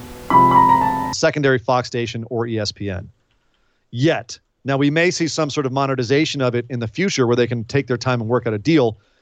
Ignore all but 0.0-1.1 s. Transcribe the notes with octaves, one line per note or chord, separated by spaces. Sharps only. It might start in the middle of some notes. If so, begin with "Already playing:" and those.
Already playing: B2
C3 F3 G#3 B5
B5
A#5
A#5
A5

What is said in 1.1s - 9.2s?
secondary Fox station or ESPN yet. Now, we may see some sort of monetization of it in the future where they can take their time and work out a deal.